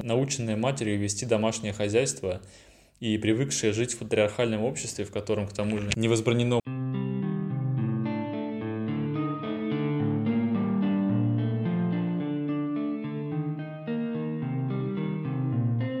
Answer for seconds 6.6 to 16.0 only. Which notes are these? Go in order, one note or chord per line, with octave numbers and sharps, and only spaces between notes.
C3
G3
D#3
C3
A2
D4
A3
A2
D3
D#4
A3
D3
A2
A#3
G3
D4
A#2
A3
F3
D4
D3
D4
A3
D3
D#3
D#4
A#3
D#3
C3
G3
D#3
C3
A#2
C4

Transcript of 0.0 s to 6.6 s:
наученная матерью вести домашнее хозяйство и привыкшая жить в патриархальном обществе, в котором, к тому же, не возбранено